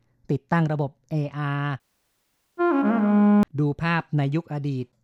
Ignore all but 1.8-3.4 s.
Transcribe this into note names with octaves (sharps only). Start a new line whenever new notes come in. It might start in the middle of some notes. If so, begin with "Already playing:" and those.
F4
C#4
G#3
A#3
G#3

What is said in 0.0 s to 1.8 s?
ติดตั้งระบบ AR